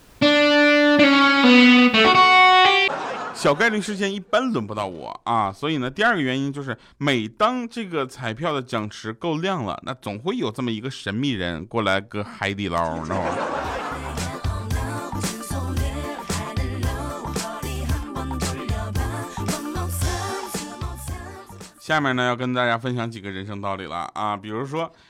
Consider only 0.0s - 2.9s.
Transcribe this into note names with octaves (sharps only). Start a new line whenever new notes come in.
D4
D4
C#4
B3
A3
F#4
F#4
G4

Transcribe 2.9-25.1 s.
小概率事件一般轮不到我啊，所以呢，第二个原因就是，每当这个彩票的奖池够亮了，那总会有这么一个神秘人过来割海底捞，你知道吗？下面呢，要跟大家分享几个人生道理了啊，比如说。